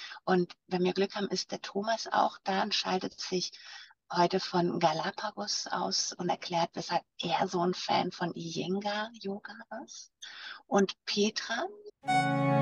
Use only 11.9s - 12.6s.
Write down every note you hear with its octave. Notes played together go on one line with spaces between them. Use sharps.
C#3 E3 A3 C#4 F#5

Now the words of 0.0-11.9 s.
Und wenn wir Glück haben, ist der Thomas auch da und schaltet sich heute von Galapagos aus und erklärt, weshalb er so ein Fan von Iyengar Yoga ist. Und Petra